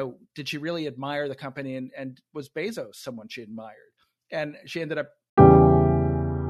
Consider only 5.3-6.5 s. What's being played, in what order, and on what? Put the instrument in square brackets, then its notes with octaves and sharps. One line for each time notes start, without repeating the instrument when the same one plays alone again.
[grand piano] E2 C#3 E3 G3 G4